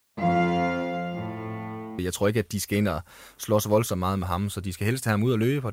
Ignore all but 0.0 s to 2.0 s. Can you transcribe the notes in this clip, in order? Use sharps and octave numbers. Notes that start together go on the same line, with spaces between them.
F2 F5
A2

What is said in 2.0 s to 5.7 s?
Jeg tror ikke, at de skal ind og slås voldsomt meget med ham, så de skal helst have ham ud og løbe, og